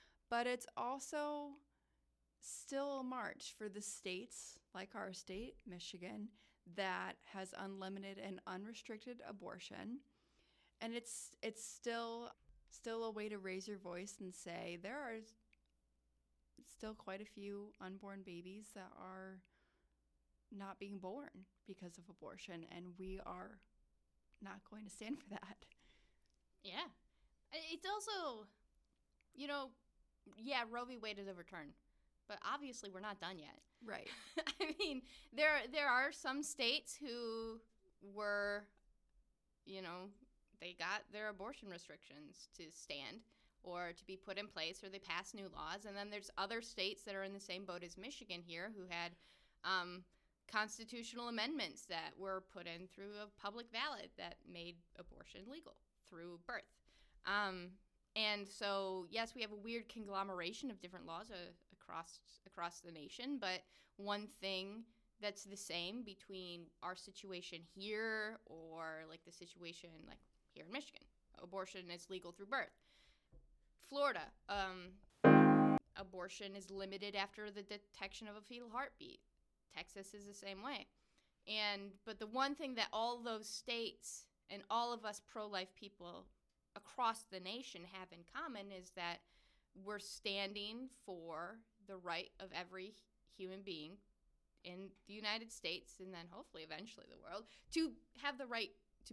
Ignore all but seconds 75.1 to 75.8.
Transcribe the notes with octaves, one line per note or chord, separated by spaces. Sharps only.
D#3 G#3 C4 F4